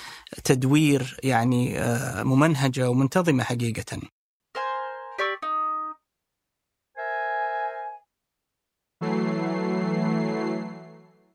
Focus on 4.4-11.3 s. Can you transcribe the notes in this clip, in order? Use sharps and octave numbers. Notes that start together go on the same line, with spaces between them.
A#4 C5 G#5
G4 D5 C#6 E6
D#4
A#4 C5 E5 G#5
E3 F#3 A3 C7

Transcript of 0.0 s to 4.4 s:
تدوير يعني آه، ممنهجة ومنتظمة حقيقة.